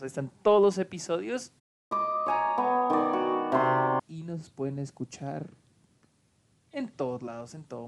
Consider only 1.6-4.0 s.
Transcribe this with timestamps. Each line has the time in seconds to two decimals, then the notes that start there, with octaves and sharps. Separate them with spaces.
1.91 D#5 D6
2.26 C#5 G#5 A#5
2.58 B3
2.90 D#3 D5
3.13 F#4
3.52 C3 C6